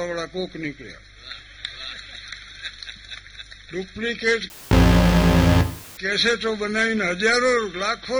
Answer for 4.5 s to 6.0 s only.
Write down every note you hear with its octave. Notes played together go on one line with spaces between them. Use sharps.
A1 F2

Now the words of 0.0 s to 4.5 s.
વાળા કોક નીકળ્યા. ડુપ્લિકેટ